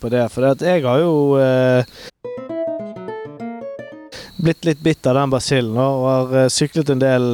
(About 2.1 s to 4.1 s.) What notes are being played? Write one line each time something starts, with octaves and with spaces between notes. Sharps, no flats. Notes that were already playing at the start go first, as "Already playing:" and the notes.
B4
C4
E4
D#4
G#3
F#3
A4
D3
A#3
C#5
D5
D#4